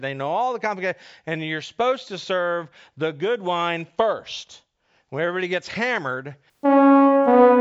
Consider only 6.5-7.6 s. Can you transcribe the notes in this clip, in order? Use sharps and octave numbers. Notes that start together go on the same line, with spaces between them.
C#4
B3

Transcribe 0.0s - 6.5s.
they know all the complicated. And you're supposed to serve the good wine first. When everybody gets hammered,